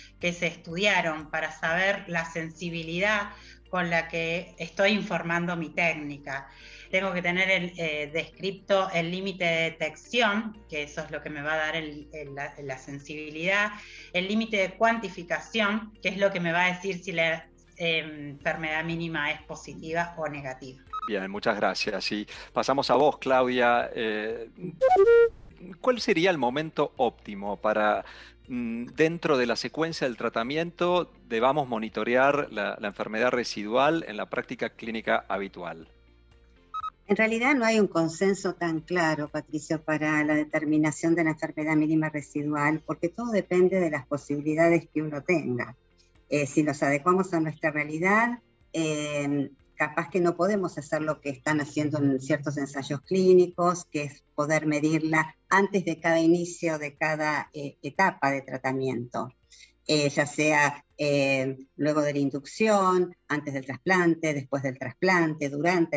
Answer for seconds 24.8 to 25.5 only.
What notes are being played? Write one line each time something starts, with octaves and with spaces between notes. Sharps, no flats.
C5
F#5
G4
A#4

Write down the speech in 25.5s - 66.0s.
¿Cuál sería el momento óptimo para dentro de la secuencia del tratamiento debamos monitorear la enfermedad residual en la práctica clínica habitual? En realidad no hay un consenso tan claro, Patricio, para la determinación de la enfermedad mínima residual, porque todo depende de las posibilidades que uno tenga. Eh, si nos adecuamos a nuestra realidad, eh, capaz que no podemos hacer lo que están haciendo en ciertos ensayos clínicos, que es poder medirla antes de cada inicio de cada eh, etapa de tratamiento. Eh, ya sea eh, luego de la inducción, antes del trasplante, después del trasplante, durante